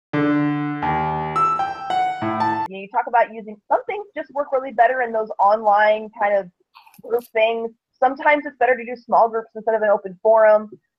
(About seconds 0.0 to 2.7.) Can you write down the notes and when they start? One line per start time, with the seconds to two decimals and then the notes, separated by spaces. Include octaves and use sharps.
0.13 D3
0.82 D#2
1.36 E6
1.59 G5
1.90 F#5
2.22 A2
2.40 A5